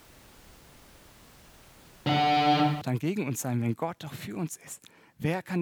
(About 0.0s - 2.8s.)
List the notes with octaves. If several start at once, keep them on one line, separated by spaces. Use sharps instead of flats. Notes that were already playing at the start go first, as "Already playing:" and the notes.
D3 F#5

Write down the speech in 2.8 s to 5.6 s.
dann gegen uns sein, wenn Gott doch für uns ist? Wer kann